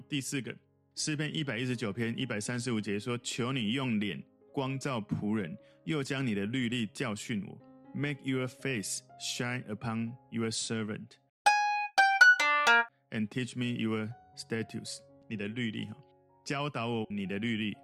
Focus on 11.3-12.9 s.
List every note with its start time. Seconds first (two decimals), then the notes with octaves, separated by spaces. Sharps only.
11.46 G#5
11.98 G5
12.21 F#6
12.40 D4
12.67 A#3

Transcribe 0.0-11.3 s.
第四个，诗篇一百一十九篇一百三十五节说：“求你用脸。”光照仆人，又将你的律例教训我。Make your face shine upon your servant,